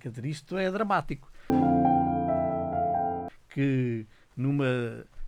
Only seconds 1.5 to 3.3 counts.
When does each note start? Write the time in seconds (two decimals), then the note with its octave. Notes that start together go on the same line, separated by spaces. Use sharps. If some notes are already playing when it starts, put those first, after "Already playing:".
Already playing: F2 D3 A3 C4 E4 G5
1.62 F5
1.85 G5
2.07 F5
2.28 E5
2.50 E5
2.73 F5
2.94 G5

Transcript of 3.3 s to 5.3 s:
Que numa